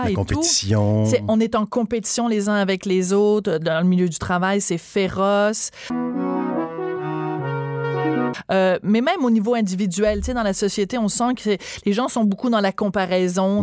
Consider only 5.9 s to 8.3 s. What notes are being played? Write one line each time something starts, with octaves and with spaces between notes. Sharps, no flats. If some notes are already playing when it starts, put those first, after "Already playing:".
Already playing: E3 B3
F#3 C#4
D#4
E3 E4
F#4
D#3
C#3 A#4
A#4
F#4
D#4
B3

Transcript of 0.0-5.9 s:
La et compétition. tout. C'est- on est en compétition les uns avec les autres. Dans le milieu du travail, c'est féroce.